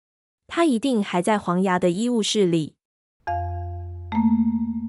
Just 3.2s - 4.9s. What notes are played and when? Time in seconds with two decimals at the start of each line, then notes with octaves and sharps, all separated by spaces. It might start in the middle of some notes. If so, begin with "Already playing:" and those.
3.27 F2 F5
4.12 A3 A#3